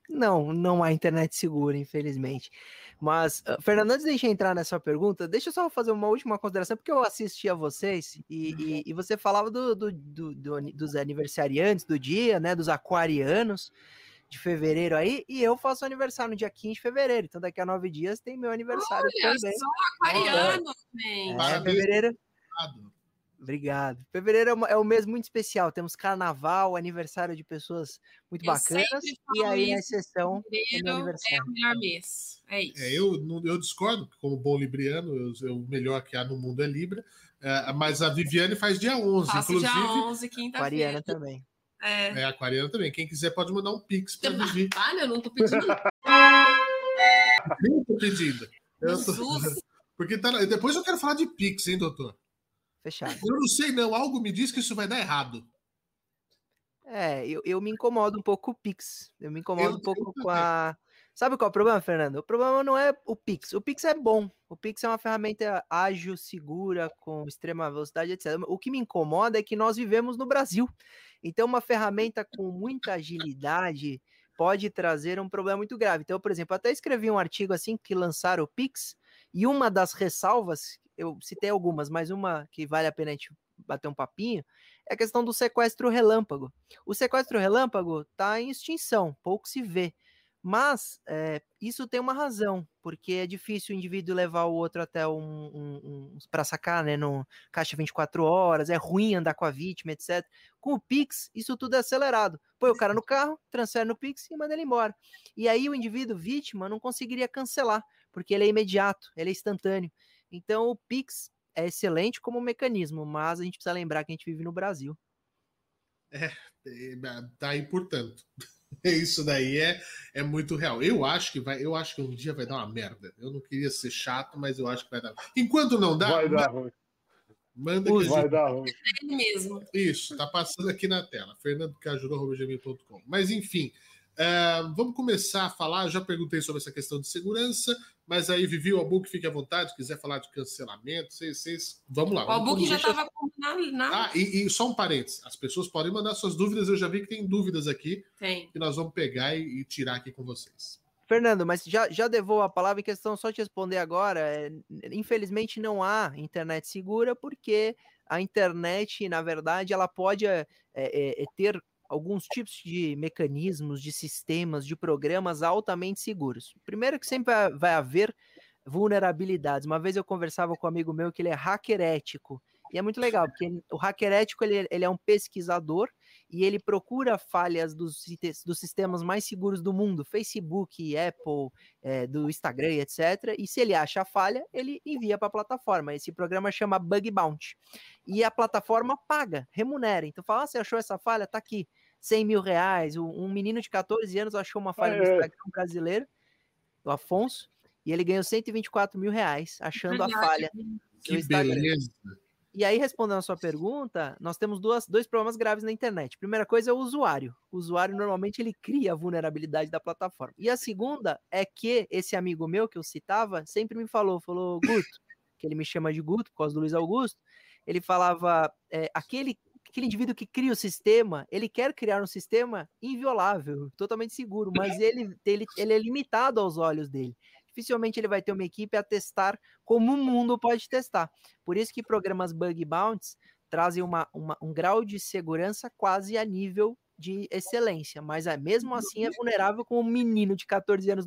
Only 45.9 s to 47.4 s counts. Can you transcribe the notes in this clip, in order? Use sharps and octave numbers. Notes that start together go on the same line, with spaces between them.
C#4 C6 E6 G#6 D7
C5
F#5 A5 B6 C7